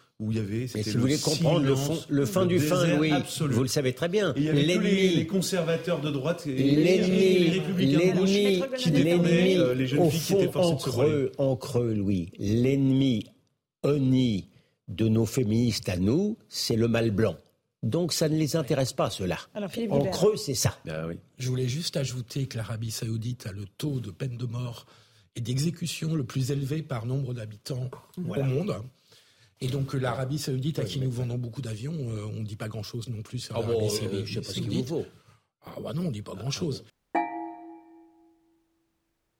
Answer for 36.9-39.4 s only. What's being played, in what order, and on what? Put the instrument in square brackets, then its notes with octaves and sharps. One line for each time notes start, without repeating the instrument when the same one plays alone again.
[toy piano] E4 F5 G#5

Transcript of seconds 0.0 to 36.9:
où il y avait. Mais si vous voulez comprendre le, fond, le fin du fin, Louis, vous le savez très bien. L'ennemi, les, conservateurs de droite, l'ennemi, l'ennemi, qui défendaient euh, les jeunes filles qui étaient forcées en creux, en creux, Louis, l'ennemi honni de nos féministes à nous, c'est le mal blanc. Donc ça ne les intéresse pas, cela. en creux, c'est ça. Ben oui. Je voulais juste ajouter que l'Arabie saoudite a le taux de peine de mort et d'exécution le plus élevé par nombre d'habitants au monde. Et donc euh, l'Arabie Saoudite, à qui nous vendons beaucoup d'avions, euh, on ne dit pas grand-chose non plus sur ah l'Arabie Saoudite. Euh, je sais pas ce qu'il vous faut. Ah bah non, on dit pas grand-chose.